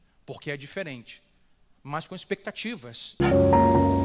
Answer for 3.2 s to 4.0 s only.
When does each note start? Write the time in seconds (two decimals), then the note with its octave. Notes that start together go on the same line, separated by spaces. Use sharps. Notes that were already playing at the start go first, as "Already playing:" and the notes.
Already playing: C#2 F3
3.31 F#2 C#5
3.53 A#3 A#5
3.75 F#2 A#5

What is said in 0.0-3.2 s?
porque é diferente, mas com expectativas